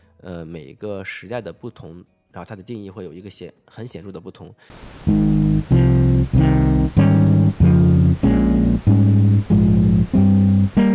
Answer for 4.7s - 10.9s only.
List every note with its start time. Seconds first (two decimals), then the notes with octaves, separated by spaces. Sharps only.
5.07 G#1 G#2 D#3
5.71 C2 C3 F3
6.33 C2 C3 D#3
6.97 G#2 D#3 G3 C#4
7.60 F2 C#3 F3
8.23 A#1 A#2 G#3 C#4
8.87 G#2 G3 C#4
9.50 A#1 G#2 F3 G#3
10.14 G2 G3 C4
10.77 G3 A#3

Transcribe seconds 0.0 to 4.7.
呃每一个时代的不同，然后它的定义会有一个显很显著的不同。